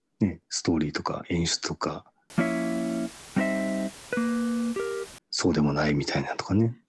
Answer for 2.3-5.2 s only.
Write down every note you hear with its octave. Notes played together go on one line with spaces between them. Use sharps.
F3 A#3 C#4 E4 C#5 E5
G3 C4 D#4 B4 C5 E5
A#3 B4
G4 A#4